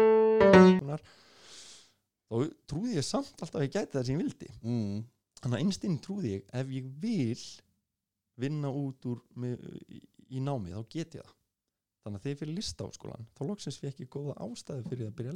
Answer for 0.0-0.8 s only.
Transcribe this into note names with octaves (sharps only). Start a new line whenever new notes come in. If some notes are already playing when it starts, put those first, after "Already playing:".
Already playing: A3
G3
F#3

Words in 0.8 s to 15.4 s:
konar þá trúði ég samt alltaf að ég gæti það sem ég vildi. Mm, þannig að einstinn trúði ég ef ég vil vinna út úr með, í, í námi þá get ég það. Þannig að þegar ég fyrir listaháskólan þá loksins fekk ég góða ástæðu fyrir að byrja